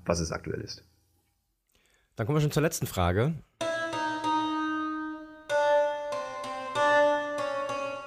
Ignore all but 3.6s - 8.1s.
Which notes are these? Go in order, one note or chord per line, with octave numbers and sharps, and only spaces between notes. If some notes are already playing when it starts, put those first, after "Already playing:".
E4
D#4
D#4
D4
C4
C4
D4
C#4
C#4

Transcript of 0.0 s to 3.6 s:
was es aktuell ist. Dann kommen wir schon zur letzten Frage.